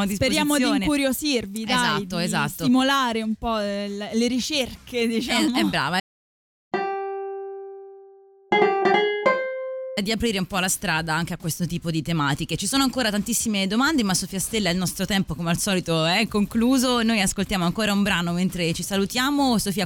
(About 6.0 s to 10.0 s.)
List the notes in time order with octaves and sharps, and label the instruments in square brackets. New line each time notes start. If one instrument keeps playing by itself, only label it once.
[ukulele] G4
G#4
G4
G4
G#4
C5